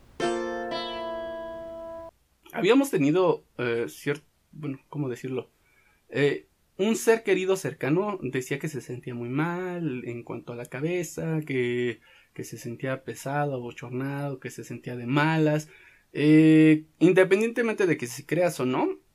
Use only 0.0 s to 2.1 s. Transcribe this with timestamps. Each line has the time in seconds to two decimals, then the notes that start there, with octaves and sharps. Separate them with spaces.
0.20 A#3 F4 A4 C5
0.71 E4